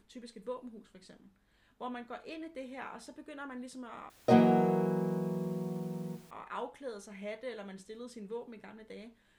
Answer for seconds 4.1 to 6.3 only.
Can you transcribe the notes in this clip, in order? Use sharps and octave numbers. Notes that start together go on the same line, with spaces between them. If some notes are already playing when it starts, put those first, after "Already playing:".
E3 F#3 A#3 F#4 A#4 D#5